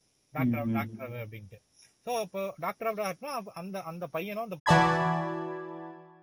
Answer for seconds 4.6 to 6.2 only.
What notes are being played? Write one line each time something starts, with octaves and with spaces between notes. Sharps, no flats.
E3 F#4 D5 A5 B5 G#6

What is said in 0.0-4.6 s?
டாக்டர் டாக்டர் அப்படின்ட்டு. சோ இப்போ டாக்டர் ஆஃப் டாக்டர் அந்த அந்த பையனும் அந்த